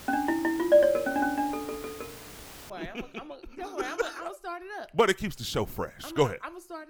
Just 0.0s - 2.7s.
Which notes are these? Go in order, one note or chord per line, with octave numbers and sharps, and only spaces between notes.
C#4
D4
E4
E4
F4
D5
C#5
A#4
C#4
D4
C#4
D4
A4
A4
A4
A#4